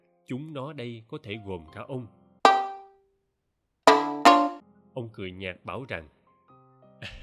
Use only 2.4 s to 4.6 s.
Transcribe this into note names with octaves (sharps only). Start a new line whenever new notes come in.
G4
D3 E4
D4 F4 C#5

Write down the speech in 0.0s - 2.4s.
chúng nó đây có thể gồm cả ông.